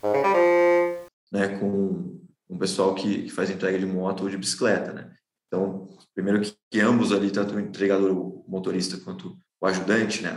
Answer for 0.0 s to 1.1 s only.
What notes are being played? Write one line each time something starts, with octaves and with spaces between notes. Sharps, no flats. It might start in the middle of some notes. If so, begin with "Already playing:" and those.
G#2
C#3
G3
F3